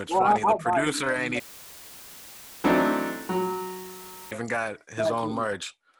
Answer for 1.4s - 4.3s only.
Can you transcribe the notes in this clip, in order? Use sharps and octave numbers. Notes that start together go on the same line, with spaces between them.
E3 F#3 A3 C4 D4 D#4
F#3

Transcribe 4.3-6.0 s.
even got his own Exactly. merch.